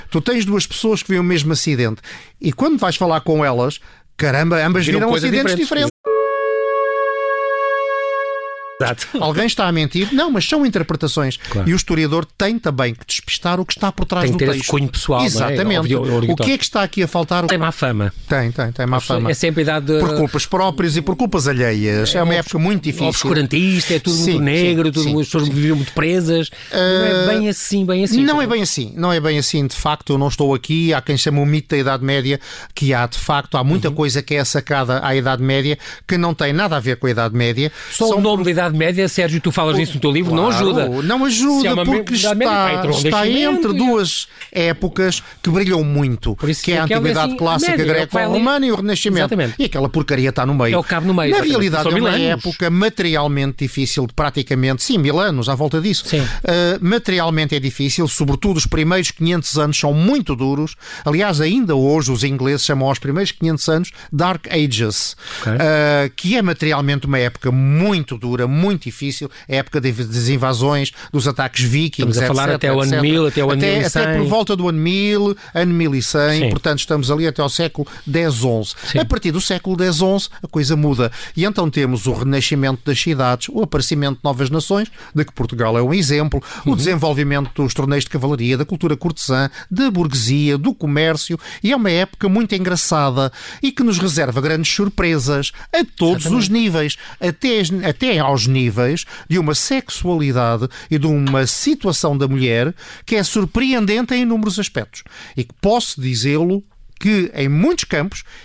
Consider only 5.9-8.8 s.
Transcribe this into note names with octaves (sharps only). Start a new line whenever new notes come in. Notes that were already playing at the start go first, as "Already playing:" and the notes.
A4 C#5